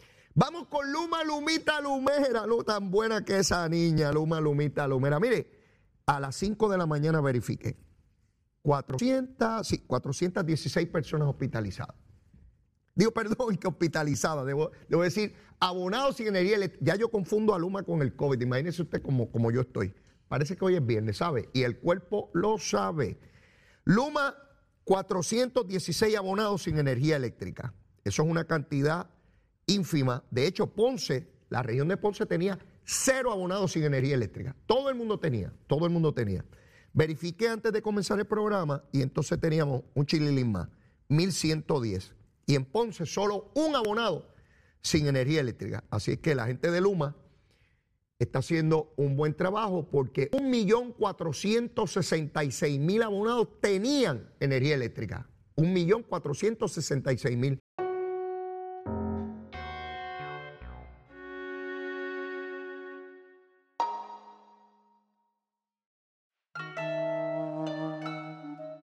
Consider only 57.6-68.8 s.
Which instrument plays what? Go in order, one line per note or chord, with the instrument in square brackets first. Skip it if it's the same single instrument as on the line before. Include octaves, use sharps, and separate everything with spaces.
[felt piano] F#4
F1
[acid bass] D#2 [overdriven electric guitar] F#4 [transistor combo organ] C5
[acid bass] D3
B1
[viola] C#4 F#4
[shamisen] G#3 A#5
[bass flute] D#3 [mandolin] F#4 F6
[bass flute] D#3 [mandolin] E5 A5
[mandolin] D5
F#5 E6
[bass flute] D4
D#5